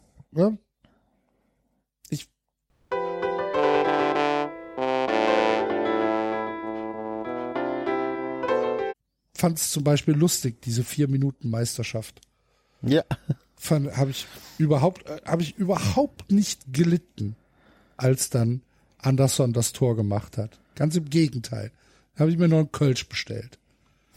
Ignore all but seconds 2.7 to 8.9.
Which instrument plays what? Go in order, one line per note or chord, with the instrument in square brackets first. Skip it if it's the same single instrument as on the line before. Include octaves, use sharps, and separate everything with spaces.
[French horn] F3 [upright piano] G4 B4
[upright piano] G4 B4
B4 D5
[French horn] D3 [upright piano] A4 C5
[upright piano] G4 B4
G4 B4
[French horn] D3 [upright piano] E4 G4
[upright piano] E4 G4
[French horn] D3 [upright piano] E4
[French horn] C3
[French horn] A2 [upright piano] D4 F4
[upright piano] C5
B4
A4
G4
[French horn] A2 [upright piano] D4 F4
[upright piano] E4
E4
E4
E4
[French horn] A2
A2
[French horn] B2 [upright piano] E4
[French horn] C3 [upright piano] D4 F4
[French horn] C3 [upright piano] E4 G4
[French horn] C3
[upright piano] B4
[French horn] B2 [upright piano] A4 C5
[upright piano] A4 C5
G4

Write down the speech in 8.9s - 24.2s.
fand es zum Beispiel lustig, diese vier Minuten Meisterschaft Ja. habe ich überhaupt äh, habe ich überhaupt nicht gelitten. als dann Anderson das Tor gemacht hat. Ganz im Gegenteil. Da habe ich mir noch einen Kölsch bestellt.